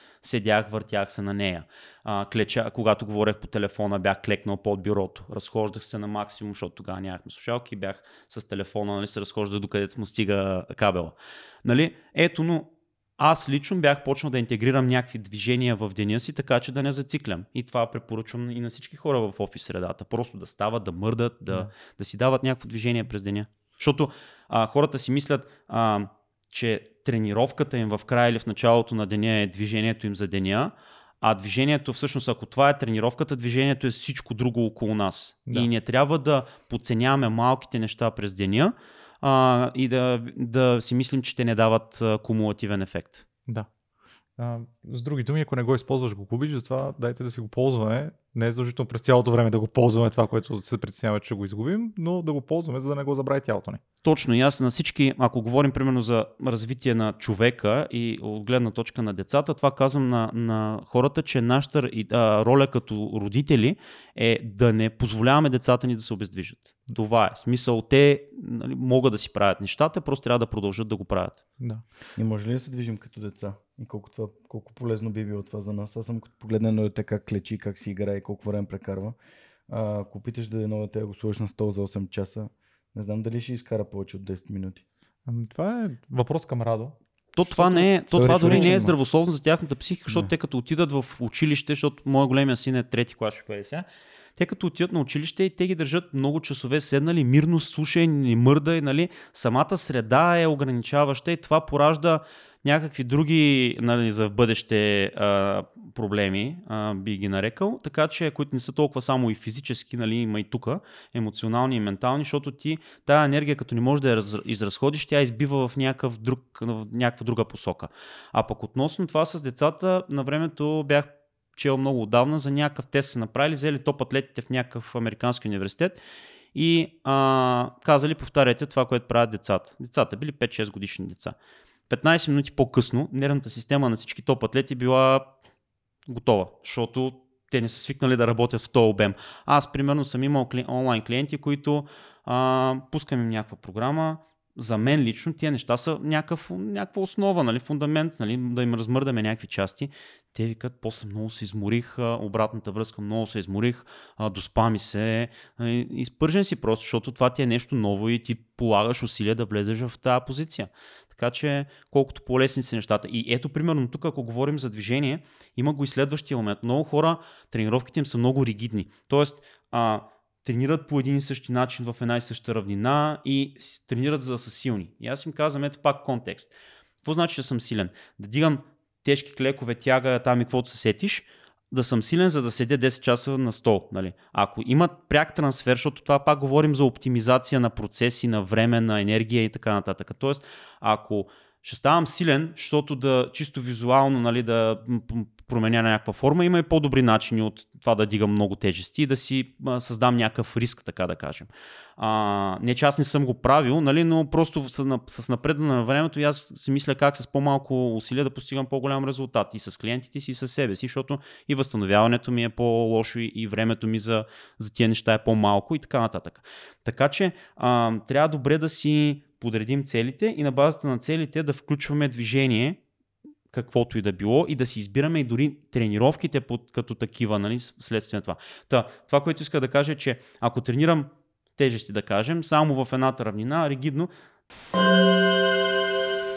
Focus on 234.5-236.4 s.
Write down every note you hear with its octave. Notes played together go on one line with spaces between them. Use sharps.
F#3 G4 C5 E5 F#6 G6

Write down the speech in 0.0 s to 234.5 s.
Седях, въртях се на нея. А, клеча, когато говорех по телефона, бях клекнал под бюрото. Разхождах се на максимум, защото тогава нямахме слушалки, бях с телефона, нали, се разхождах докъде му стига кабела. Нали? Ето, но аз лично бях почнал да интегрирам някакви движения в деня си, така че да не зациклям. И това препоръчвам и на всички хора в офис средата. Просто да стават, да мърдат, да, да. да си дават някакво движение през деня. Защото а, хората си мислят, а, че тренировката им в края или в началото на деня е движението им за деня, а движението, всъщност, ако това е тренировката, движението е всичко друго около нас. Да. И не трябва да подценяваме малките неща през деня а, и да, да си мислим, че те не дават а, кумулативен ефект. Да. А, с други думи, ако не го използваш, го губиш, затова дайте да си го ползваме. Не е задължително през цялото време да го ползваме това, което се притеснява, че го изгубим, но да го ползваме, за да не го забрави тялото ни. Точно, и аз на всички, ако говорим примерно за развитие на човека и от гледна точка на децата, това казвам на, на хората, че нашата а, роля като родители е да не позволяваме децата ни да се обездвижат. Това е. Смисъл, те нали, могат да си правят нещата, просто трябва да продължат да го правят. Да. И може ли да се движим като деца? И колко, това, колко полезно би било това за нас? Аз съм като погледна едно дете как клечи, как си играе, колко време прекарва. А, ако опиташ да едно дете го сложиш на стол за 8 часа, не знам дали ще изкара повече от 10 минути. Ами, това е въпрос към Радо. То това, не е, то това дори не е здравословно за тяхната психика, защото не. те като отидат в училище, защото моят големия син е трети клас, ще бъде сега, те като отидат на училище и те ги държат много часове седнали, мирно слушай, не мърда нали, самата среда е ограничаваща и това поражда някакви други нали, за в бъдеще а, проблеми, а, би ги нарекал, така че които не са толкова само и физически, нали, има и тук, емоционални и ментални, защото ти тая енергия, като не можеш да я изразходиш, тя избива в, друг, в някаква друга посока. А пък относно това с децата, на времето бях чел много отдавна за някакъв тест се направили, взели топ атлетите в някакъв американски университет и а, казали повтаряйте това, което правят децата. Децата били 5-6 годишни деца. 15 минути по-късно нервната система на всички топ атлети била готова, защото те не са свикнали да работят в този обем. Аз, примерно, съм имал онлайн клиенти, които а, пускам им някаква програма, за мен лично тия неща са някакъв, някаква основа, нали, фундамент, нали, да им размърдаме някакви части. Те викат, после много се изморих, обратната връзка много се изморих, доспа ми се, изпържен си просто, защото това ти е нещо ново и ти полагаш усилия да влезеш в тази позиция. Така че колкото по-лесни са нещата. И ето примерно тук, ако говорим за движение, има го и следващия момент. Много хора, тренировките им са много ригидни. Тоест, а, тренират по един и същи начин в една и съща равнина и тренират за да са силни. И аз им казвам, ето пак контекст. Какво значи да съм силен? Да дигам тежки клекове, тяга, там и каквото се сетиш, да съм силен, за да седя 10 часа на стол. Нали? Ако имат пряк трансфер, защото това пак говорим за оптимизация на процеси, на време, на енергия и така нататък. Тоест, ако ще ставам силен, защото да чисто визуално нали, да променя на някаква форма. Има и по-добри начини от това да дигам много тежести и да си създам някакъв риск, така да кажем. А, не че аз не съм го правил, нали, но просто с, с напредване на времето и аз си мисля как с по-малко усилия да постигам по-голям резултат и с клиентите си и с себе си, защото и възстановяването ми е по-лошо и времето ми за, за тия неща е по-малко и така нататък. Така че а, трябва добре да си подредим целите и на базата на целите да включваме движение, каквото и да било, и да си избираме и дори тренировките под, като такива, нали, следствие на това. Та, това, което иска да кажа е, че ако тренирам тежести, да кажем, само в едната равнина, ригидно,